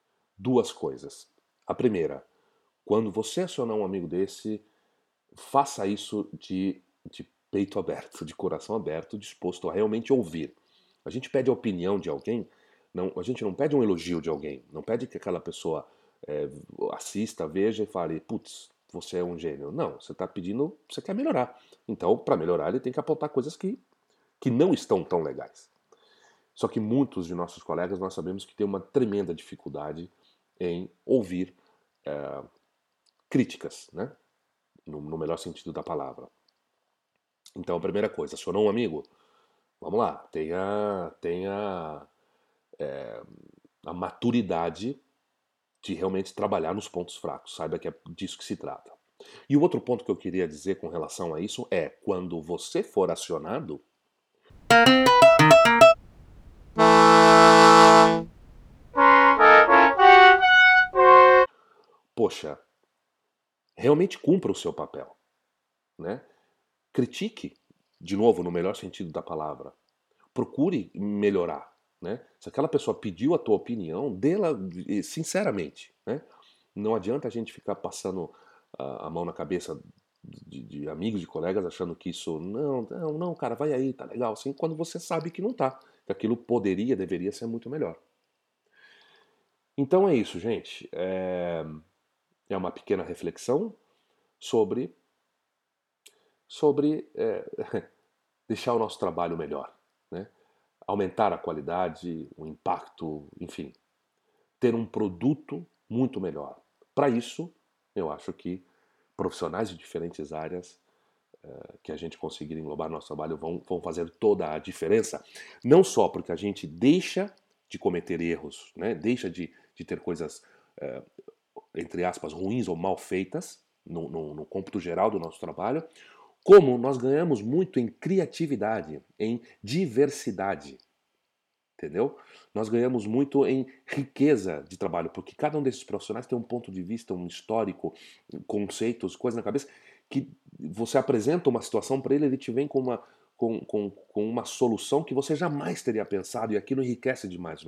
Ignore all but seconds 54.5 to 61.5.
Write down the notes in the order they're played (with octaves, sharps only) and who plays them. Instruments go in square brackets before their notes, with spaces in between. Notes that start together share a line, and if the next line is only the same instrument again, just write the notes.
[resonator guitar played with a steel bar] A#3
C4
B4
E5
D#3
E5
A#3
E5
[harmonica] E3 A3
[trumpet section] C#4 B4 A#5 C6
A#3 D#4 A4 A#4 D#5 G#5
C#4 E4 F4 A4 A#4 C#5
F#4 G4 F#5
F#5
F#4 C5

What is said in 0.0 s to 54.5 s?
duas coisas. A primeira, quando você acionar um amigo desse, faça isso de, de peito aberto, de coração aberto, disposto a realmente ouvir. A gente pede a opinião de alguém, não, a gente não pede um elogio de alguém, não pede que aquela pessoa é, assista, veja e fale, putz, você é um gênio. Não, você está pedindo, você quer melhorar. Então, para melhorar, ele tem que apontar coisas que, que não estão tão legais. Só que muitos de nossos colegas nós sabemos que tem uma tremenda dificuldade em ouvir é, críticas, né? No, no, melhor sentido da palavra. Então, a primeira coisa, acionou um amigo? Vamos lá, tenha, tenha é, a maturidade de realmente trabalhar nos pontos fracos. Saiba que é disso que se trata. E o outro ponto que eu queria dizer com relação a isso é: quando você for acionado,